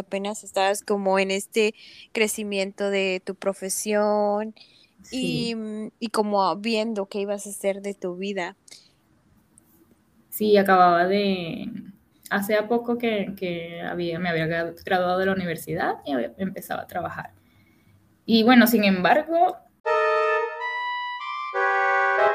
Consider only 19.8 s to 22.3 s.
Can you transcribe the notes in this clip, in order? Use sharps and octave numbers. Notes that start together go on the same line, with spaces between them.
A4 A#4 D#5 A5
B5
C6 D6
G4 B4 C#5
G#4 C5 D#5 E5